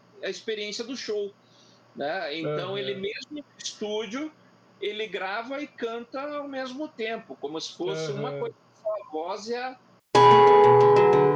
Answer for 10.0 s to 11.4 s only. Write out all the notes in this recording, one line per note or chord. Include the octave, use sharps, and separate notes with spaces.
B2 G#4 B4
A3
B2
B2
D3
F#3
D3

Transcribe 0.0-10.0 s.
a experiência do show. Né? Então uhum. ele mesmo no estúdio ele grava e canta ao mesmo tempo, como se fosse uhum. uma coisa só a voz e a,